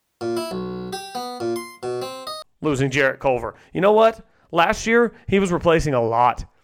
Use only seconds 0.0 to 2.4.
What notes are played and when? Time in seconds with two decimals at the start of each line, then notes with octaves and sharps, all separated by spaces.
0.21 A#2
0.37 E4
0.51 B1
0.93 G4
1.15 B3
1.40 A#2
1.56 C6
1.83 B2
2.02 C4
2.27 D#5